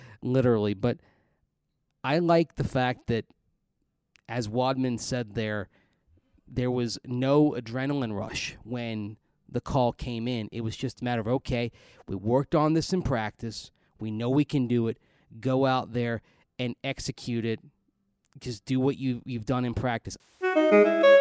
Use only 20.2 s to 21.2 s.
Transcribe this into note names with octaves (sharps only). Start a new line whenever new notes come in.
F#4
D#4
G#3
E4
C#5